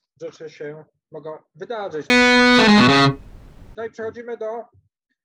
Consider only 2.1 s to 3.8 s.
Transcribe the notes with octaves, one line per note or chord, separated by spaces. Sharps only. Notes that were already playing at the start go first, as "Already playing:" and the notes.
Already playing: B3
A3
G#3
B2
C#3